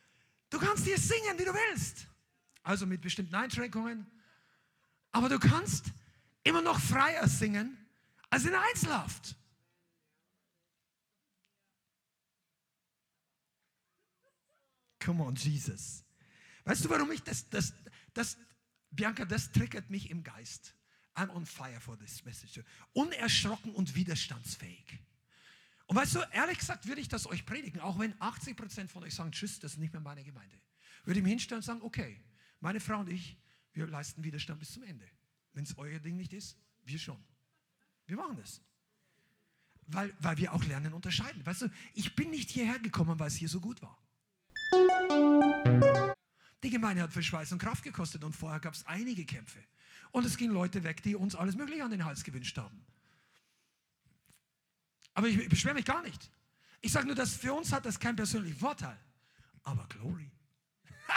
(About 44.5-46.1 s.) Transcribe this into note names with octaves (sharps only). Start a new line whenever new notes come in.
A6
F#4
F#5
D4
G5
B2
C#5
G4